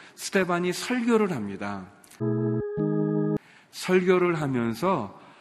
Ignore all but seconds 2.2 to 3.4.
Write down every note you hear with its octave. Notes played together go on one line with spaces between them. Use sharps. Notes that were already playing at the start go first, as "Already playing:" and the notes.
Already playing: B2 A3 E4 G#4
D#3 G#3 D#4